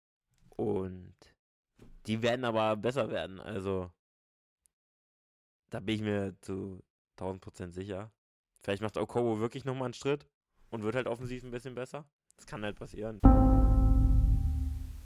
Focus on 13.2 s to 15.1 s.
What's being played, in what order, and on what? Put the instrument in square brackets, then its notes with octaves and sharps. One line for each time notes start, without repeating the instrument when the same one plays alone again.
[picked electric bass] D1 G#1 C4